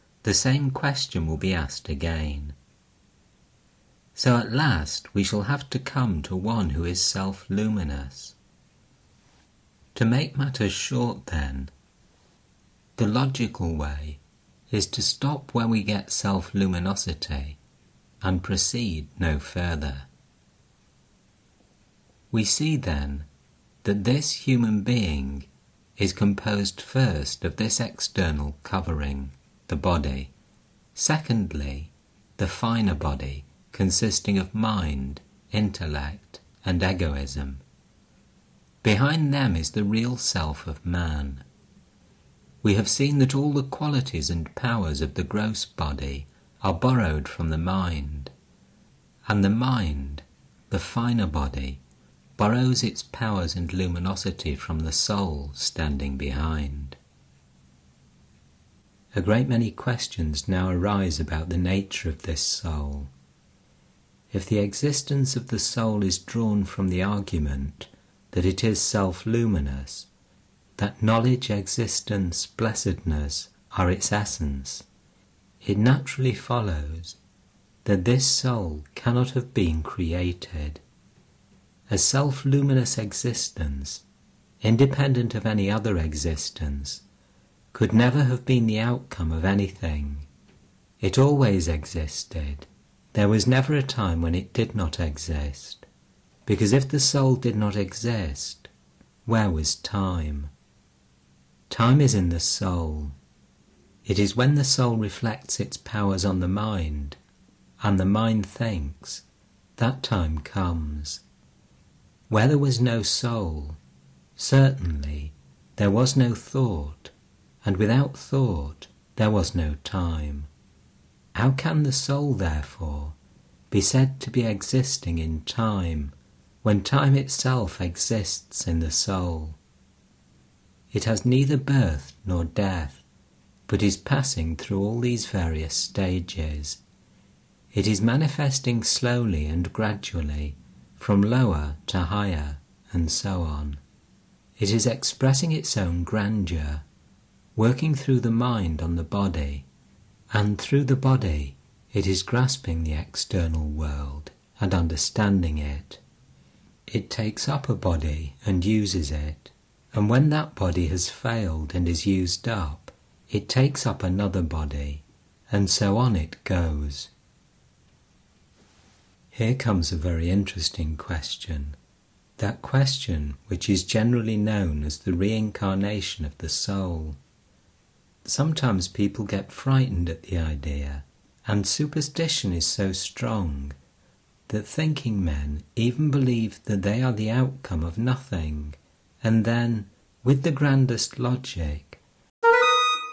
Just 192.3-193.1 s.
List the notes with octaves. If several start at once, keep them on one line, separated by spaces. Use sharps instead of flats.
A#4
B4
D#6